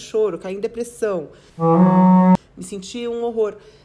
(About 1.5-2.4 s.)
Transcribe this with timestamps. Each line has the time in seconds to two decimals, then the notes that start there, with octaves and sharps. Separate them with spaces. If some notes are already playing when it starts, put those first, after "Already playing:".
1.60 E3
1.77 F#3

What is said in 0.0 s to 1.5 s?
choro, caí em depressão,